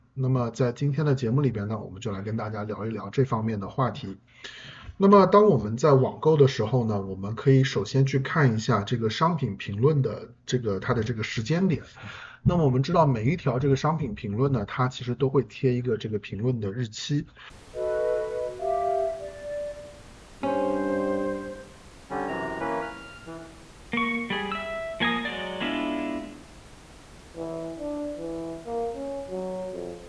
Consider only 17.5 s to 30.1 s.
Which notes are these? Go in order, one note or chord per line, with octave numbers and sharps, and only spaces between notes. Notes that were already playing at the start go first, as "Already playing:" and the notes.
F#4 A4 B4 D#5
G4 E5 F5
D5
G2 C#4 C5
D3 G3 C#4
F#2 C3 E3 A#5
E3 A#3 C#4 B4
F6
E3
A#3 C#6
G3 G#4
E5 E6
F3 A#3 G#5 A#5 D#6
F#3 G#3 D5
G#3 B3 D4 E4 F4
E3
D4
E3
A#3
C#4
F#3
F2